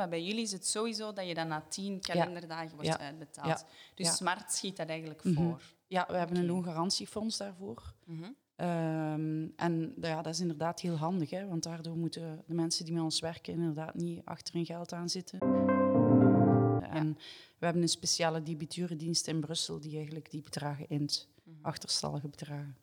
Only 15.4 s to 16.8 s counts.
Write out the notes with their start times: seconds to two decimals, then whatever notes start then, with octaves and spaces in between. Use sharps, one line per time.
15.42 G2 C3 C5
15.69 C5
15.94 A#2 D3 A#3
16.08 G2 C3
16.21 G2 C3 F5
16.34 A#2 D3
16.48 G4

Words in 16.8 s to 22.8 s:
En we hebben een speciale debiturendienst in Brussel die eigenlijk die bedragen int, mm achterstallige bedragen.